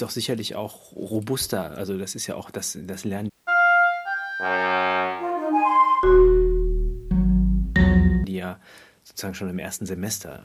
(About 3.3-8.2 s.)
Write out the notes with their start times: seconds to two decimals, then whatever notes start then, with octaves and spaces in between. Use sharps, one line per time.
3.48 F5
4.07 G5
4.40 F#2
5.19 F4
5.36 D#4
5.52 G#5
5.64 C6
6.03 D#1 F#4
7.11 G#1 F#3
7.76 B1 E2 F3 F#3 A#6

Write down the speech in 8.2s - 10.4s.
die ja sozusagen schon im ersten Semester.